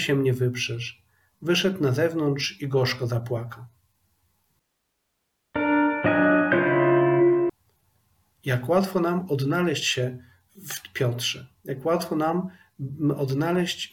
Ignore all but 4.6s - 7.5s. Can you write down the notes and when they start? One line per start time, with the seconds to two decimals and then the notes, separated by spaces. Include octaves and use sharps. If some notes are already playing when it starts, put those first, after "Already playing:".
5.56 D4 A#4
6.04 F#3 D4 D#5 G#5 F#6
6.52 C#3 E4 F4 C#5 G6